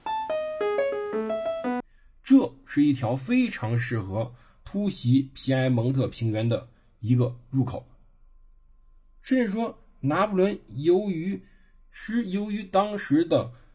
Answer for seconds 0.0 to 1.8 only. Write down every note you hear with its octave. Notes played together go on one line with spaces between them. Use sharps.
A5
D#5
G#4
C#5
G#4
A3
E5
E5
B3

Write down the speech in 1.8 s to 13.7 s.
这是一条非常适合突袭皮埃蒙特平原的一个入口。甚至说，拿破仑由于是由于当时的